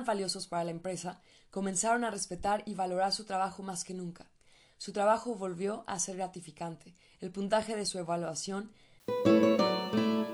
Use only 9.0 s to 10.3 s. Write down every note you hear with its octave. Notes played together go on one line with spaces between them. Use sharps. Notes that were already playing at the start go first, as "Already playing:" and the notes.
B4
A3 E4 C#5
C#5
F#3 D5
A3 E4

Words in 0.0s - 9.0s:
valiosos para la empresa, comenzaron a respetar y valorar su trabajo más que nunca. Su trabajo volvió a ser gratificante. El puntaje de su evaluación